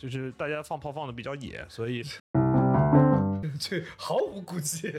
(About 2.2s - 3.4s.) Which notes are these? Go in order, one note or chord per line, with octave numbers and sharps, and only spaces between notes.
C2
C3 G3
D2
D3 C4
G2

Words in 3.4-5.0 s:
这毫无顾忌。